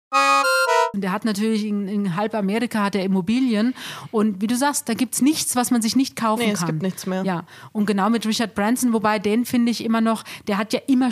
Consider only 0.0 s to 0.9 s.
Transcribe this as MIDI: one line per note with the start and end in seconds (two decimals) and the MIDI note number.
0.14 0.42 61
0.14 0.42 87
0.43 0.67 72
0.43 0.67 89
0.67 0.84 70
0.67 0.84 71
0.67 0.84 76